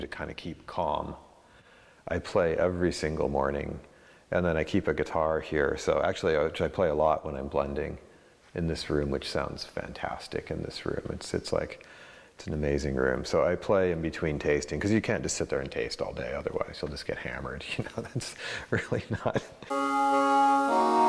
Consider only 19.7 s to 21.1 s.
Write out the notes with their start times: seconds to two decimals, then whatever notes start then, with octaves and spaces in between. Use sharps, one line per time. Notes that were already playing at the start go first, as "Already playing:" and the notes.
Already playing: C#4 G#4
20.12 G#4 C#5
20.67 A#3 D#4 F#4